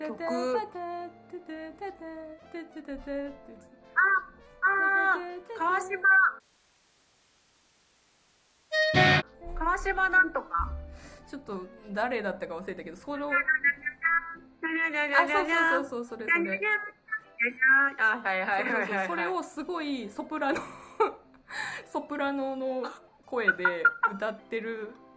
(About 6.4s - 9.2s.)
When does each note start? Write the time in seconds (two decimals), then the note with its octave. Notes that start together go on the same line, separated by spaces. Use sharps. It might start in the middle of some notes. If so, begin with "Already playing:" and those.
8.72 D#5
8.95 D3 F4 F#4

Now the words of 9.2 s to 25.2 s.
川島なんとかちょっと誰だったか忘れたけど、それを、にゃにゃにゃあ、そうそうそうそれそれ。あはいはいはいはいはいそれをすごいソプラノ、ソプラノの声で歌ってる